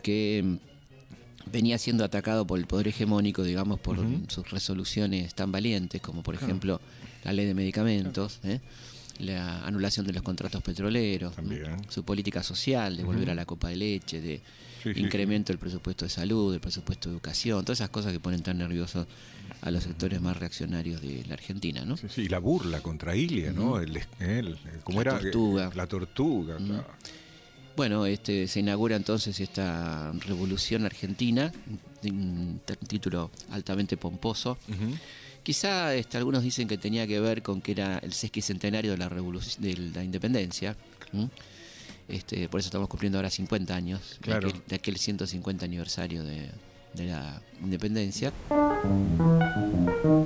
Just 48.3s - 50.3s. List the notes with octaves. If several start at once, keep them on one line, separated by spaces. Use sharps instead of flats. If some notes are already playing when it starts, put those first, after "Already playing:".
D4
G#4
G2
E2
E3
F#5
G#2
F2
A#4
D#3